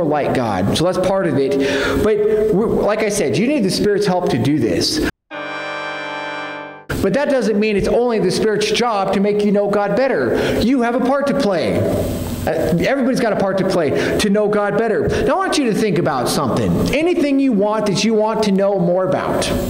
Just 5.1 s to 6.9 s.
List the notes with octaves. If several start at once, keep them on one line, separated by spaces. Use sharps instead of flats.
G2 D3 D4 D#4 C5 G5